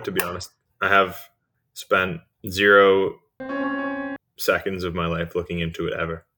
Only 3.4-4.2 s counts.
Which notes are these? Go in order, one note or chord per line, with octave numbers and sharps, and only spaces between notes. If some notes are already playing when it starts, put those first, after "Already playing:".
Already playing: C4
C#4
C#4
C#4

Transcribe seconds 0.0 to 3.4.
To be honest, I have spent zero